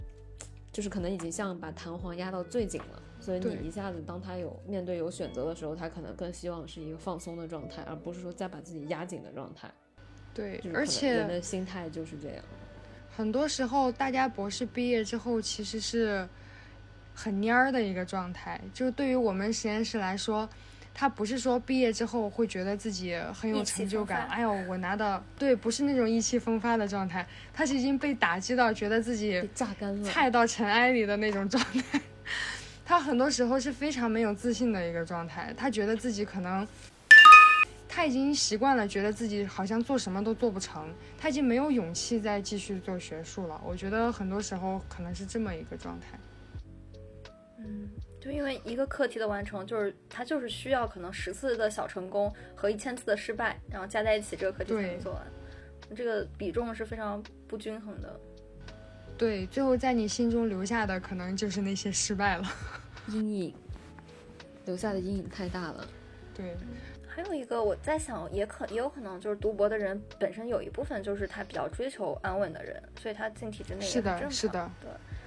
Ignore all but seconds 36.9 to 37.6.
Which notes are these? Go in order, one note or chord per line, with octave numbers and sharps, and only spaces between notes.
A6
F7
D#6
D#7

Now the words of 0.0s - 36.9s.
就是可能已经像把弹簧压到最紧了，所以你一下子当他有面对有选择的时候，他可能更希望是一个放松的状态，而不是说再把自己压紧的状态。对，而且人的心态就是这样。很多时候，大家博士毕业之后其实是很蔫儿的一个状态，就是对于我们实验室来说。他不是说毕业之后会觉得自己很有成就感，哎呦，我拿到对，不是那种意气风发的状态，他是已经被打击到觉得自己榨干了，菜到尘埃里的那种状态。他很多时候是非常没有自信的一个状态，他觉得自己可能